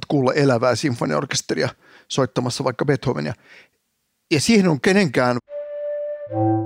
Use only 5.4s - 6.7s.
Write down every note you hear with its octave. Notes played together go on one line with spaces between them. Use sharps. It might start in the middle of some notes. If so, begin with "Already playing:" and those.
D5
A2 C5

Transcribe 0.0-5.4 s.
kuulla elävää sinfoniaorkesteria soittamassa vaikka Beethovenia. Ja siihen on kenenkään